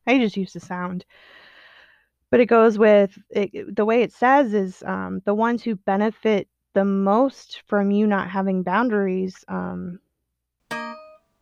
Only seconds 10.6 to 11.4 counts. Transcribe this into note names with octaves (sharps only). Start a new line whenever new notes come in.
A#3 D#5